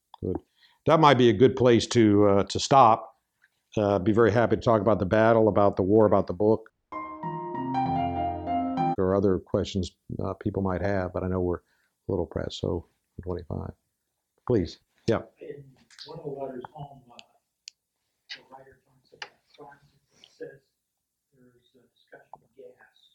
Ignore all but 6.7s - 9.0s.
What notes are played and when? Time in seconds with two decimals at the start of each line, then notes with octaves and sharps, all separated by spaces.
6.92 D#4 C6
7.23 F3 A#5
7.54 C3 A#5
7.74 G5
7.85 F2 G5
7.96 F5
8.16 D#4 F5
8.47 C4 F5
8.77 F3 G5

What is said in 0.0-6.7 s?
Good. That might be a good place to uh, to stop. Uh, be very happy to talk about the battle, about the war, about the book,